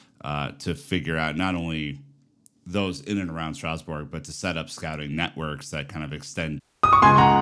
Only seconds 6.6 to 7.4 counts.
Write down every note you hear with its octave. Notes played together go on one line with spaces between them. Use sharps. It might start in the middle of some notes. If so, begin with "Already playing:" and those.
D#6
C#6
C#2 G#5 C6
F#5 A#5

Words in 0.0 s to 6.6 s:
uh, to figure out not only those in and around Strasbourg, but to set up scouting networks that kind of extend